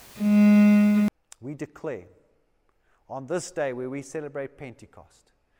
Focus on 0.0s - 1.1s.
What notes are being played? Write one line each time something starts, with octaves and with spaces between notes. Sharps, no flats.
G#3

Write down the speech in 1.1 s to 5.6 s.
we declare on this day where we celebrate Pentecost